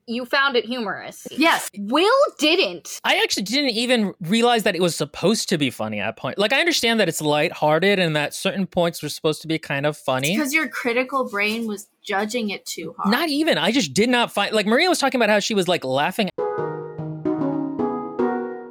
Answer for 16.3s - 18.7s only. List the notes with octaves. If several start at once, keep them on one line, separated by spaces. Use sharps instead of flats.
G#4 B4
D#3 F#4 A#4
D#3
D#4 F#4
D#3 C#4
D#4
B3 E4 G#4
B3 F#4 A#4